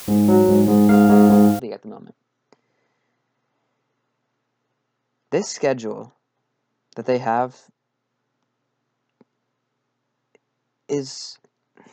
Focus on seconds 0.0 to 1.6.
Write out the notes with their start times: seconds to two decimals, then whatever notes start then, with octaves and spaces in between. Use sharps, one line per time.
0.08 G#2
0.28 F#3
0.48 G#2
0.68 G#2
0.89 G#2 F5
1.09 G#2
1.29 G#2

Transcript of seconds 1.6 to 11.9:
league at the moment. This schedule that they have is